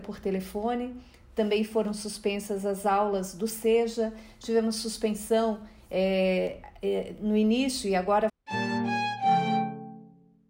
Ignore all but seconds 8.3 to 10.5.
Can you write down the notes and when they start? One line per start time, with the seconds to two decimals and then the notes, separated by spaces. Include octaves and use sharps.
8.50 A#2 G3 A#3 A5
8.87 G#5
9.23 C#3 F3 A3 G5